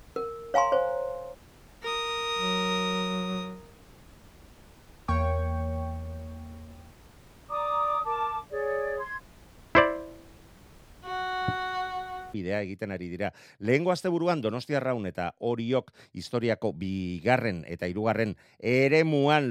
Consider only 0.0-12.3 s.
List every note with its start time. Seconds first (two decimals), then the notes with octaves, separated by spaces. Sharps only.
0.16 A#4
0.54 C#5 F5 G#5 A#5 C6
0.72 C5 C#5
1.82 A#4 D#6
2.36 F#3
5.08 E2 A#3 C#5 G5 C#6
7.50 D5 A#5 D6 D#6
8.03 A#4 A5 D6
8.50 G#4 C#5 D5
8.99 C6 G#6
9.75 E4 C5 D5
11.04 F#4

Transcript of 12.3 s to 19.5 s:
bidea egiten ari dira. Lehengo asteburuan Donostia Raun eta Oriok historiako bigarren eta hirugarren eremuan